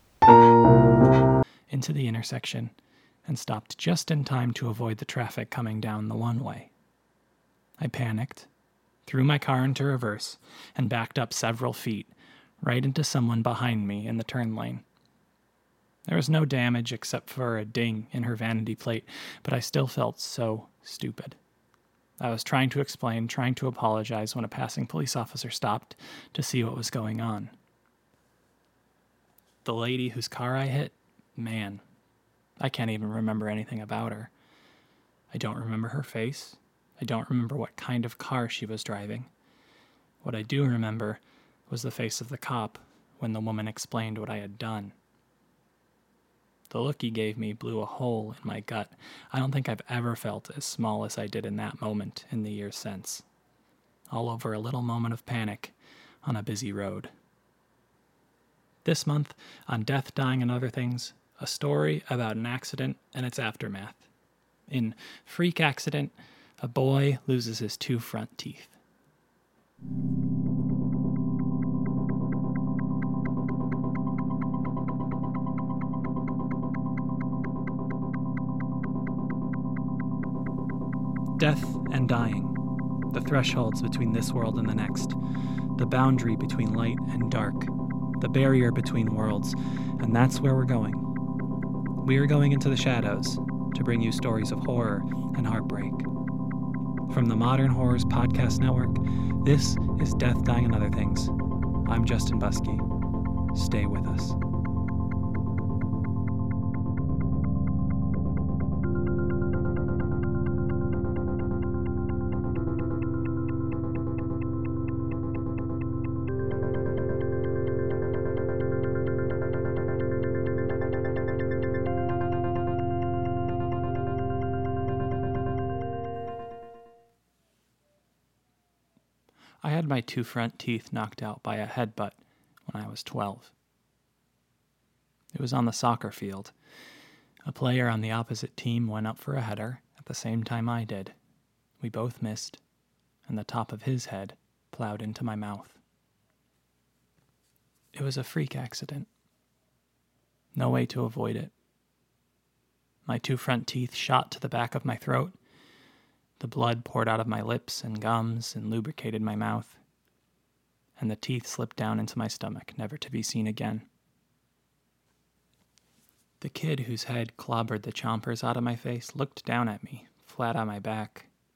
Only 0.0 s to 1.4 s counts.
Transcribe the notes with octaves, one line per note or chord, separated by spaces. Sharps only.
A5
A#2 A#4 A#5
C2
C3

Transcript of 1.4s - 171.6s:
into the intersection and stopped just in time to avoid the traffic coming down the one way. I panicked, threw my car into reverse, and backed up several feet right into someone behind me in the turn lane. There was no damage except for a ding in her vanity plate, but I still felt so stupid. I was trying to explain, trying to apologize when a passing police officer stopped to see what was going on. The lady whose car I hit, man, I can't even remember anything about her. I don't remember her face. I don't remember what kind of car she was driving. What I do remember was the face of the cop when the woman explained what I had done. The look he gave me blew a hole in my gut. I don't think I've ever felt as small as I did in that moment in the years since. All over a little moment of panic on a busy road. This month, on Death, Dying, and Other Things, a story about an accident and its aftermath. In Freak Accident, a boy loses his two front teeth. And dying, the thresholds between this world and the next, the boundary between light and dark, the barrier between worlds, and that's where we're going. We are going into the shadows to bring you stories of horror and heartbreak. From the Modern Horrors Podcast Network, this is Death, Dying, and Other Things. I'm Justin Buskey. Stay with us. Two front teeth knocked out by a headbutt when I was 12. It was on the soccer field. A player on the opposite team went up for a header at the same time I did. We both missed, and the top of his head plowed into my mouth. It was a freak accident. No way to avoid it. My two front teeth shot to the back of my throat. The blood poured out of my lips and gums and lubricated my mouth. And the teeth slipped down into my stomach, never to be seen again. The kid whose head clobbered the chompers out of my face looked down at me, flat on my back,